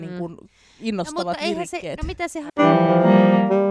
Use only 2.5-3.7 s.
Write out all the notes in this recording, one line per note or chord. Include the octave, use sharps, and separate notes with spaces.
E3 G3 D4
F3
F3
G3 A#3
G3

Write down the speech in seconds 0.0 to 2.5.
niinku No, innostavat mutta eihän se, no mitä se Aivan.